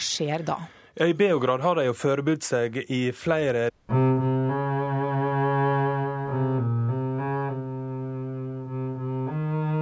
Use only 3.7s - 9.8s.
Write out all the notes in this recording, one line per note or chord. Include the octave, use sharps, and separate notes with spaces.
C3
C3
C#3
C3
A#2
C3
C#3
C3
C3
C3
D#3